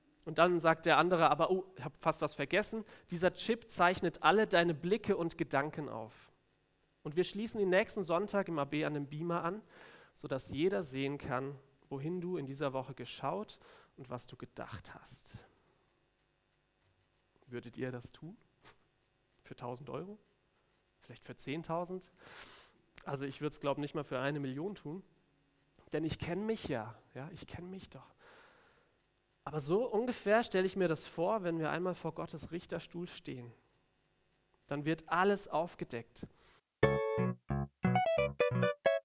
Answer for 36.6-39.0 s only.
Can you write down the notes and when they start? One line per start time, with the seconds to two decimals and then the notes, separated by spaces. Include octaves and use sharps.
36.83 C#2 A4 C#5
37.18 B2 F#3
37.50 C#2
37.85 B2 F#3
37.95 F#5
38.06 E5
38.18 C#2 B4 D5
38.40 B4 D5
38.51 B2 F#3
38.63 B4 D5
38.86 C#5 E5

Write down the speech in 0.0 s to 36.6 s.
und dann sagt der andere aber, oh, ich habe fast was vergessen, dieser Chip zeichnet alle deine Blicke und Gedanken auf. Und wir schließen den nächsten Sonntag im AB an dem Beamer an, sodass jeder sehen kann, wohin du in dieser Woche geschaut und was du gedacht hast. Würdet ihr das tun? Für 1000 Euro? Vielleicht für 10.000. Also ich würde es, glaube ich, nicht mal für eine Million tun. Denn ich kenne mich ja, ja, ich kenne mich doch. Aber so ungefähr stelle ich mir das vor, wenn wir einmal vor Gottes Richterstuhl stehen. Dann wird alles aufgedeckt.